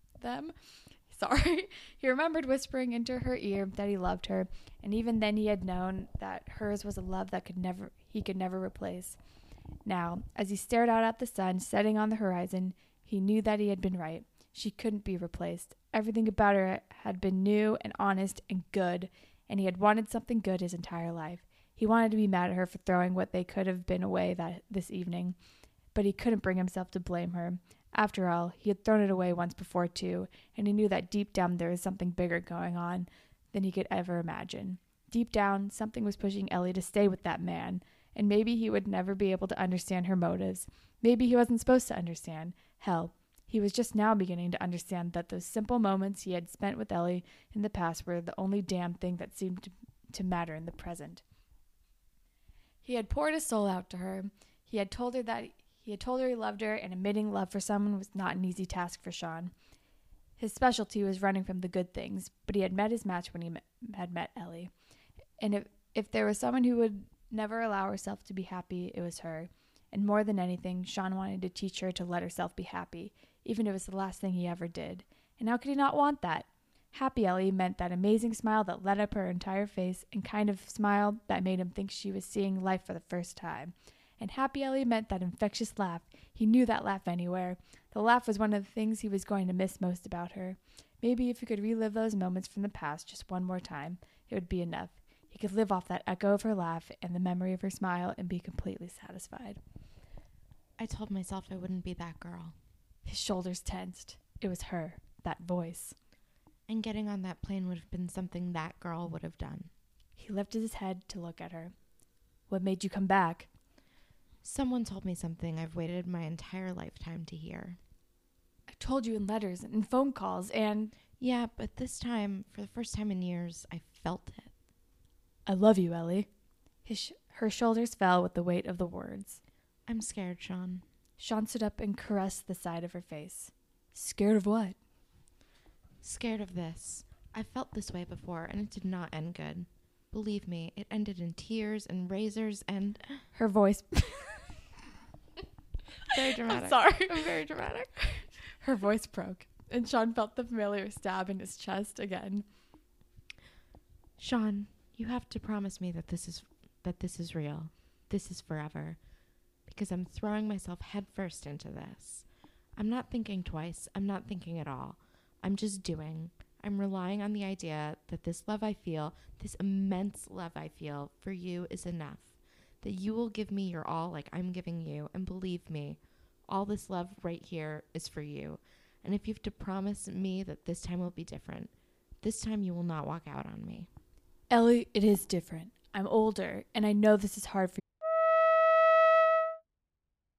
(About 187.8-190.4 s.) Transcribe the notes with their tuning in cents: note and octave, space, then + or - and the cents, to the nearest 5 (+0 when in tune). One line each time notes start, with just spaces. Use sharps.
E5 -30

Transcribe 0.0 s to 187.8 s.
Them? Sorry. he remembered whispering into her ear that he loved her, and even then he had known that hers was a love that could never he could never replace. Now, as he stared out at the sun setting on the horizon, he knew that he had been right. She couldn't be replaced. Everything about her had been new and honest and good, and he had wanted something good his entire life. He wanted to be mad at her for throwing what they could have been away that this evening, but he couldn't bring himself to blame her. After all, he had thrown it away once before too, and he knew that deep down there was something bigger going on than he could ever imagine. Deep down, something was pushing Ellie to stay with that man, and maybe he would never be able to understand her motives. Maybe he wasn't supposed to understand. Hell, he was just now beginning to understand that those simple moments he had spent with Ellie in the past were the only damn thing that seemed to, to matter in the present. He had poured his soul out to her. He had told her that he had told her he loved her, and admitting love for someone was not an easy task for Sean. His specialty was running from the good things, but he had met his match when he had met Ellie. And if, if there was someone who would never allow herself to be happy, it was her. And more than anything, Sean wanted to teach her to let herself be happy even if it was the last thing he ever did. And how could he not want that? Happy Ellie meant that amazing smile that lit up her entire face and kind of smile that made him think she was seeing life for the first time. And Happy Ellie meant that infectious laugh. He knew that laugh anywhere. The laugh was one of the things he was going to miss most about her. Maybe if he could relive those moments from the past just one more time, it would be enough. He could live off that echo of her laugh and the memory of her smile and be completely satisfied. I told myself I wouldn't be that girl. His shoulders tensed. It was her, that voice. And getting on that plane would have been something that girl would have done. He lifted his head to look at her. What made you come back? Someone told me something I've waited my entire lifetime to hear. I told you in letters and phone calls and. Yeah, but this time, for the first time in years, I felt it. I love you, Ellie. His sh- her shoulders fell with the weight of the words. I'm scared, Sean. Sean stood up and caressed the side of her face. Scared of what? Scared of this. I've felt this way before, and it did not end good. Believe me, it ended in tears and razors and. Her voice. very dramatic. I'm sorry. I'm very dramatic. Her voice broke, and Sean felt the familiar stab in his chest again. Sean, you have to promise me that this is that this is real. This is forever because I'm throwing myself headfirst into this. I'm not thinking twice. I'm not thinking at all. I'm just doing. I'm relying on the idea that this love I feel, this immense love I feel for you is enough. That you will give me your all like I'm giving you. And believe me, all this love right here is for you. And if you have to promise me that this time will be different, this time you will not walk out on me. Ellie, it is different. I'm older, and I know this is hard for